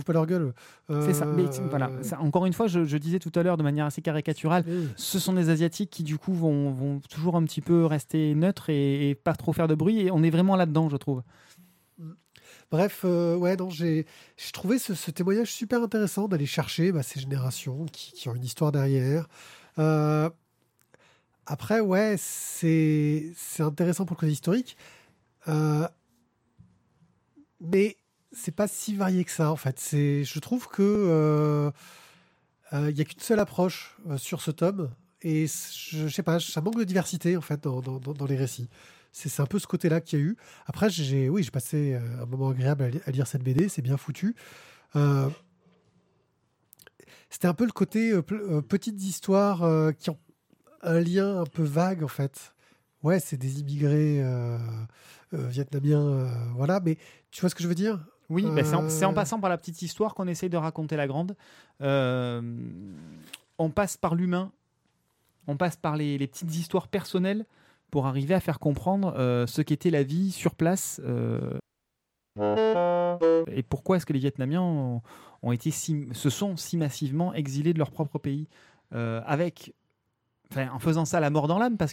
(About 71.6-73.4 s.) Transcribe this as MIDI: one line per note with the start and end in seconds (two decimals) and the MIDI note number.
72.39 72.55 44
72.56 72.73 57
72.74 73.12 53
73.21 73.39 52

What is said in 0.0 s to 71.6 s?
pas leur gueule. C'est ça. Mais voilà. Ça, encore une fois, je, je disais tout à l'heure de manière assez caricaturale, oui. ce sont des asiatiques qui du coup vont, vont toujours un petit peu rester neutres et, et pas trop faire de bruit. Et on est vraiment là-dedans, je trouve. Bref, euh, ouais, non, j'ai trouvé ce, ce témoignage super intéressant d'aller chercher bah, ces générations qui, ont une histoire derrière. Euh, après, ouais, c'est intéressant pour le côté historique, euh, mais c'est pas si varié que ça en fait. C'est, je trouve que euh, euh, il y a qu'une seule approche sur ce tome et je, sais pas, ça manque de diversité en fait dans- dans les récits. C'est un peu ce côté-là qu'il y a eu. Après, j'ai oui, j'ai passé euh, un moment agréable à, li- à lire cette BD, c'est bien foutu. Euh, C'était un peu le côté euh, euh, petites histoires qui ont un lien un peu vague en fait. Ouais, c'est des immigrés vietnamiens, voilà. Mais tu vois ce que je veux dire? Oui, bah, c'est en, passant par la petite histoire qu'on essaye de raconter la grande. On passe par l'humain, on passe par les, les petites histoires personnelles pour arriver à faire comprendre euh, ce qu'était la vie sur place euh,